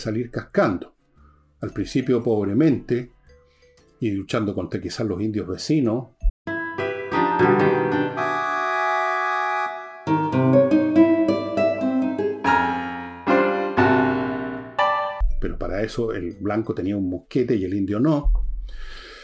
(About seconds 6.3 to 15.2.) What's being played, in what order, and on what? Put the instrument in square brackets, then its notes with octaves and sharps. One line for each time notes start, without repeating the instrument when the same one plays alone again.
[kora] E4
G4 B4 E5
F3 D4 D#4 G4
B2 D3 G3
D#3 G#3 G4
D4 G5
[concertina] F#4 E5 G#5 D6 D#6
[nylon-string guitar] D#3
C3
C#5
D#4
E4
D5
E5
C4
D#4
G#4
[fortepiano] F2 G#5 A#5 F6
G3 D4 F4 C5
A#1 C3 F#4 A5
D5 G5 A5 B5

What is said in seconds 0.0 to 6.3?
salir cascando. Al principio pobremente y luchando contra quizás los indios vecinos,